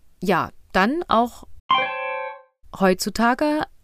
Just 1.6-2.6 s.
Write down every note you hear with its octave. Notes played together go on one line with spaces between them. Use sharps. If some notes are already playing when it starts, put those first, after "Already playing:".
C5 C#5 G5 A5 C6